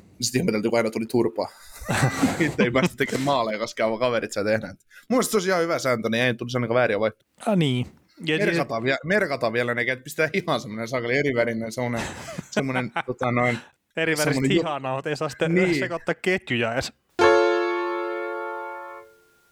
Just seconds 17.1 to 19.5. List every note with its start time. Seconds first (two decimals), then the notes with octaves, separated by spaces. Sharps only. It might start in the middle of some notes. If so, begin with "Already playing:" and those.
17.19 F4 A4 C#5